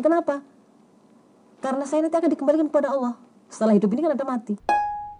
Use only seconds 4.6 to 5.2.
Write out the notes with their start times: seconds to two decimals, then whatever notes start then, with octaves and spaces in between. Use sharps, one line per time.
4.69 G#5